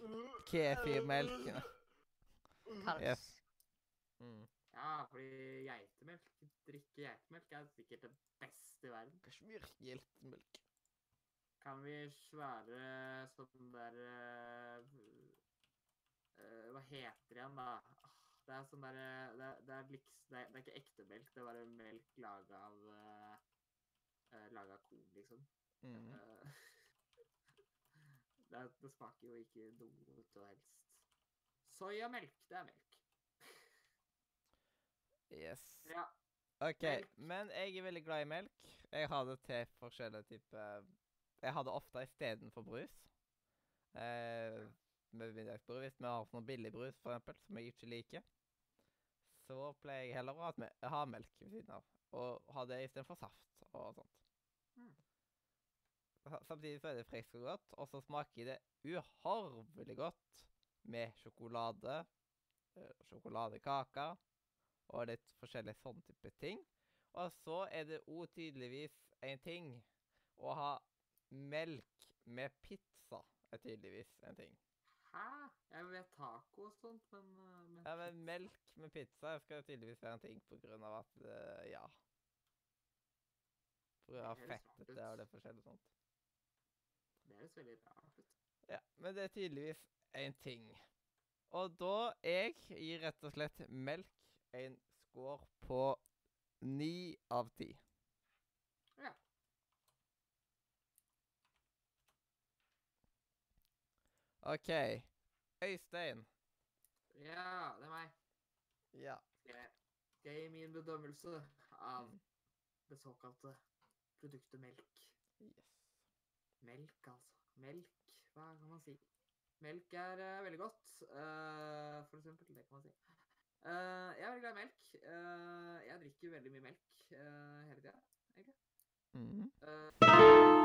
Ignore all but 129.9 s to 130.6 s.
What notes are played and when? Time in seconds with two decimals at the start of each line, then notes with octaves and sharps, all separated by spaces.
130.02 E5
130.07 D#4
130.13 F4
130.19 A4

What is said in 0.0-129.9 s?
kefirmelk Kals. Yes. mm. Ja, fordi geitemelk, drikke geitemelk er sikkert det beste i verden. Kasjmirgeitemelk. Kan vi svære sånn der uh, uh, Hva heter det igjen, da? Det er sånn derre det, det, er bliks... det, er, det er ikke ekte melk, det er bare melk laga av uh, Laga av korn, liksom. Mm. Uh, det, det smaker jo ikke noe til helst. Soyamelk, det er melk. Yes. Ja. OK, Melk. men jeg er veldig glad i melk. Jeg har det til forskjellige typer Jeg har det ofte istedenfor brus. Eh, med middagsbrus. Hvis vi har sånn billigbrus, eksempel, som jeg ikke liker, så pleier jeg heller å ha, melk ved siden av. Og ha det istedenfor saft og sånt. Mm. Samtidig så er det friskt og godt, og så smaker det uhorvelig godt med sjokolade, sjokoladekaker og litt forskjellige sånne type ting. Og så er det òg tydeligvis en ting å ha melk med pizza er tydeligvis en ting. Hæ? Jeg vet taco og sånt, men, eh, men Ja, men melk med pizza skal tydeligvis være en ting på grunn av at uh, Ja. På grunn av fettet det og det forskjellige sånt. Det høres veldig rart ut. Ja, men det er tydeligvis en ting. Og da jeg gir rett og slett melk en score på ni av ti. Ja. OK. Øystein. Ja, det er meg. Ja. Jeg skal gi min bedømmelse av Mm. det såkalte produktet melk. Yes. Melk, altså. Melk, hva kan man si? Melk er uh, veldig godt, uh, for eksempel. Det kan man si. Uh, jeg er veldig glad i melk. Jeg drikker veldig mye melk hele tida, egentlig. Mm.